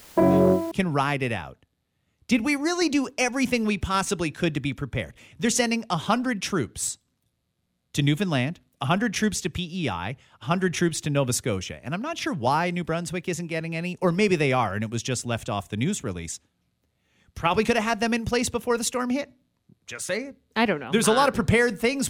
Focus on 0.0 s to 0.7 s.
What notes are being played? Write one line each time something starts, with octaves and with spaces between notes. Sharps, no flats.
F#2 C#3 F#3 E4